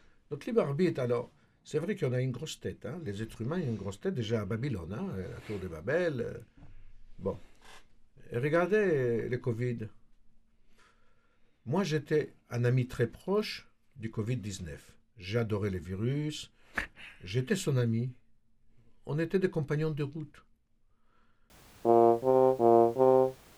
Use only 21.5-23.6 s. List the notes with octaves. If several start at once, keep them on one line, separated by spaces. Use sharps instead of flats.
A#2
C3
A#2
C3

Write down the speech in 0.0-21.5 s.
Notre libre arbitre alors c'est vrai qu'on a une grosse tête. Hein. Les êtres humains ont une grosse tête déjà à Babylone, hein, la tour de Babel. Euh. Bon. regardez le Covid. Moi, j'étais un ami très proche du Covid-19. J'adorais les virus. J'étais son ami. On était des compagnons de route.